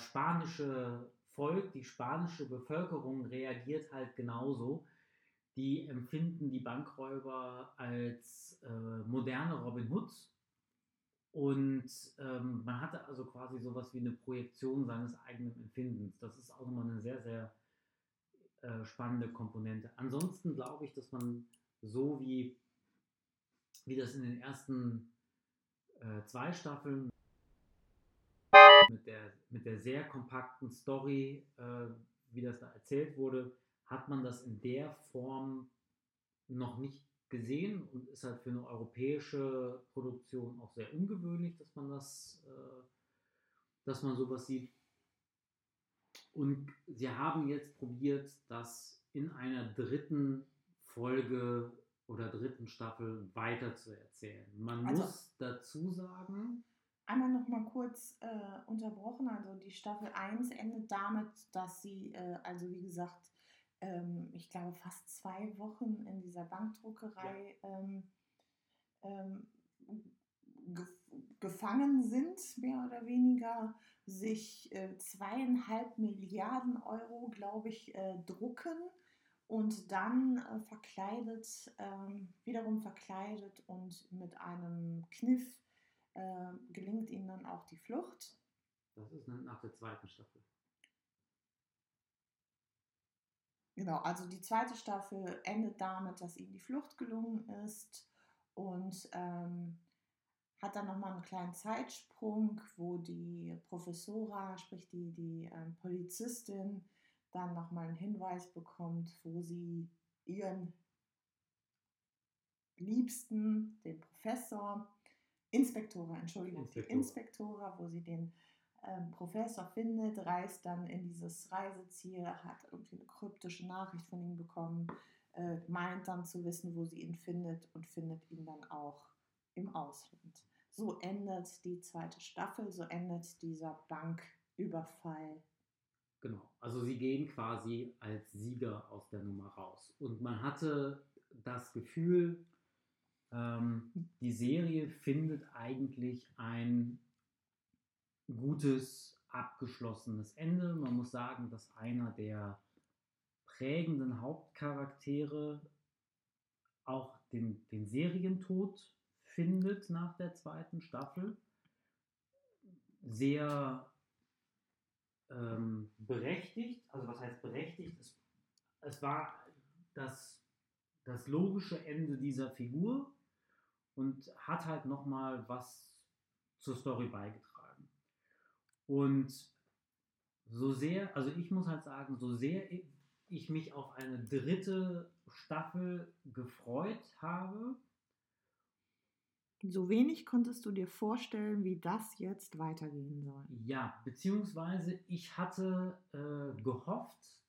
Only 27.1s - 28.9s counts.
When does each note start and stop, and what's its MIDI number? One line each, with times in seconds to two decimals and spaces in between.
28.54 28.81 68
28.54 28.81 74
28.54 28.67 79
28.54 28.67 84
28.54 28.67 87
28.69 28.84 83